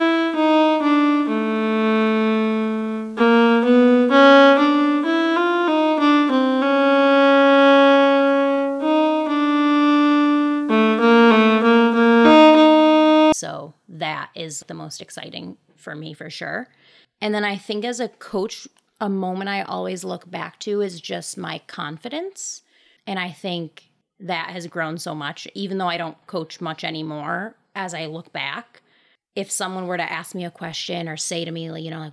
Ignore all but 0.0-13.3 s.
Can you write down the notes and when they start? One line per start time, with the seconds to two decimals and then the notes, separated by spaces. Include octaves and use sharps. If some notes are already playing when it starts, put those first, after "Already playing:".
Already playing: E4
0.35 D#4
0.82 D4
1.28 A3
3.17 A#3
3.65 B3
4.11 C#4
4.58 D4
5.05 E4
5.36 F4
5.67 D#4
5.99 D4
6.31 C4
6.62 C#4
8.81 D#4
9.28 D4
10.69 A3
11.00 A#3
11.31 A3
11.63 A#3
11.94 A#3
12.25 D#4
12.56 D#4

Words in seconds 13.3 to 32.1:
So that is the most exciting for me for sure. And then I think as a coach, a moment I always look back to is just my confidence. And I think that has grown so much, even though I don't coach much anymore as I look back. if someone were to ask me a question or say to me, you know, like,